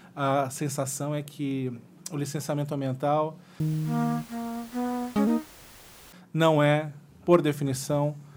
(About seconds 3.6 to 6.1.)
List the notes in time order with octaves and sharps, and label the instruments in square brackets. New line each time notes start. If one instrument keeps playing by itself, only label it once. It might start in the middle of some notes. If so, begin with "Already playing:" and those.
Already playing: [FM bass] D#3
[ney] A#3
A#3
B3
[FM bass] G#3 [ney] C#4
[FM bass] A#3 [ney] D#4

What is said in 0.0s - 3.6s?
a sensação é que o licenciamento ambiental